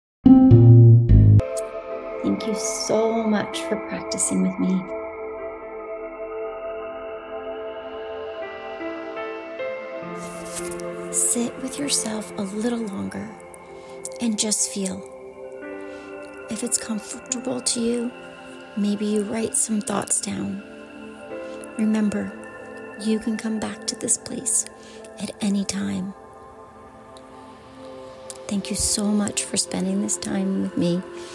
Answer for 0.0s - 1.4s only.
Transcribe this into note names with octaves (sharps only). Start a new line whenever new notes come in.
C4
A#2
G#1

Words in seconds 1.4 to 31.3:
Thank you so much for practicing with me. Sit with yourself a little longer and just feel. If it's comfortable to you, maybe you write some thoughts down. Remember, you can come back to this place at any time. Thank you so much for spending this time with me